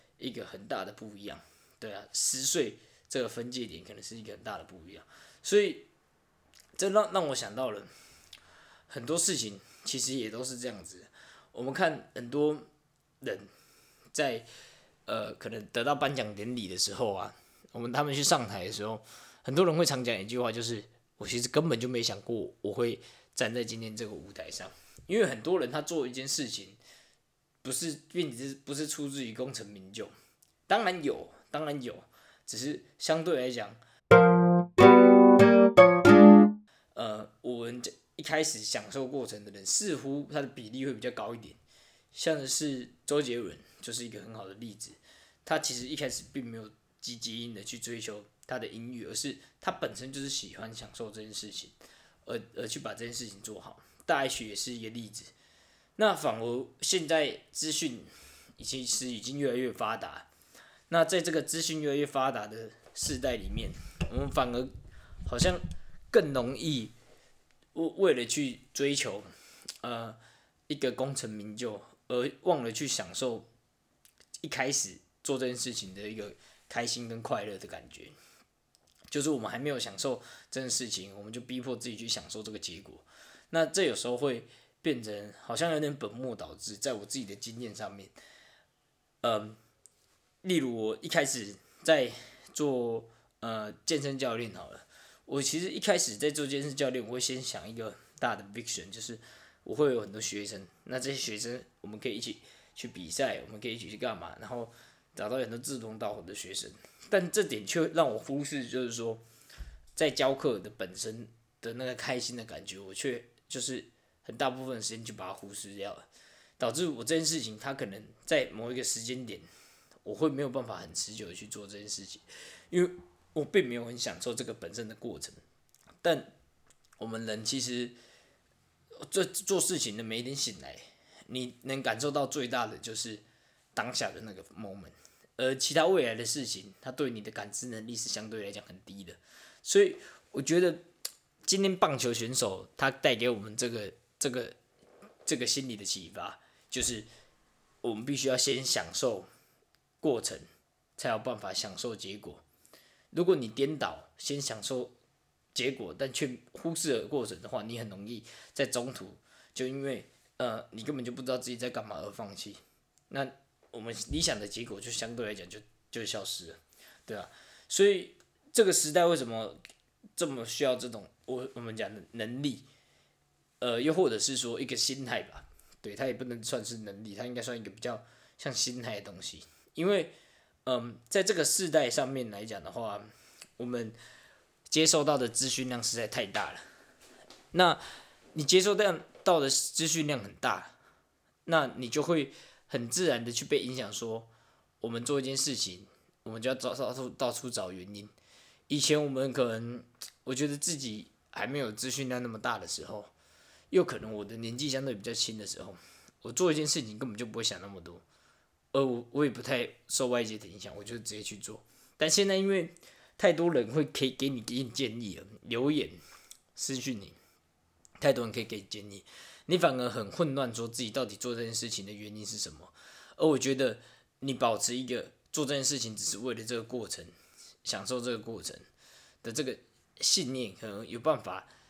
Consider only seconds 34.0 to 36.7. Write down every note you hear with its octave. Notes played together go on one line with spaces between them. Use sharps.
F3 A#4 C5
G3 B3 F#4
G3 A#3
F3 C#5
G#3 D4 F4